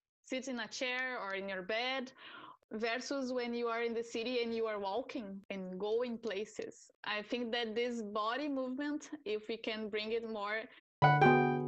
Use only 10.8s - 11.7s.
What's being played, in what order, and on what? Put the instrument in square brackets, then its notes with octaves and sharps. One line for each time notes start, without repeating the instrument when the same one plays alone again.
[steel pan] D3 [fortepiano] F#5 B5
[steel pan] B3 F#4 G#4 [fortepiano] G5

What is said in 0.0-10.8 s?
sit in a chair or in your bed, versus when you are in the city and you are walking and going places. I think that this body movement, if we can bring it more